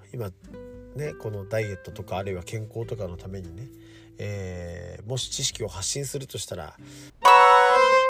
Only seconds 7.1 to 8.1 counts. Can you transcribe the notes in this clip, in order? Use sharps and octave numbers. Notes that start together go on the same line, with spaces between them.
B4 C#5 F#5 A#5 B5 C#6 E6
C5